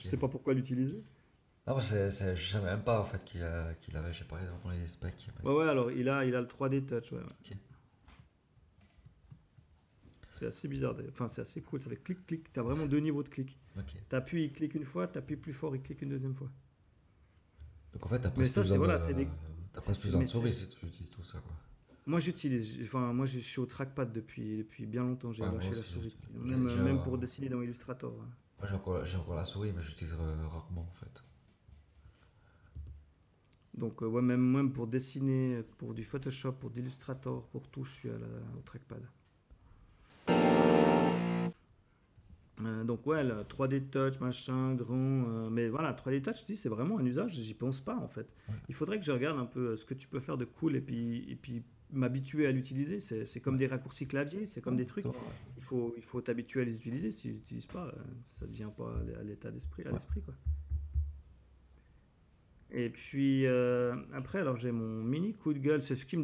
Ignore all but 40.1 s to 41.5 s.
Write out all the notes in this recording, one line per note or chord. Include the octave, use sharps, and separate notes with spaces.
D#2 F3 A#3 B3 D4 A4 A#4 G5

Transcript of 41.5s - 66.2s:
Euh, donc, ouais, le 3D Touch, machin, grand. euh, mais voilà, 3D Touch, dis, c'est vraiment un usage, j'y pense pas en fait. Ouais. Il faudrait que je regarde un peu euh, ce que tu peux faire de cool et puis, et puis m'habituer à l'utiliser. C'est c'est comme des raccourcis clavier, c'est comme des trucs. Il faut, il faut t'habituer à les utiliser. Si tu les utilises pas, euh, ça ne vient pas à l'état d'esprit, à l'esprit quoi. Et puis euh, après, alors j'ai mon mini coup de gueule, c'est ce qui me